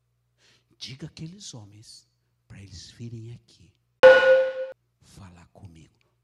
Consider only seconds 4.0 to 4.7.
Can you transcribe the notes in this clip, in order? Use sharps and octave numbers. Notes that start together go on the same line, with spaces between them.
C5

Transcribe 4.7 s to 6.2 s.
falar comigo.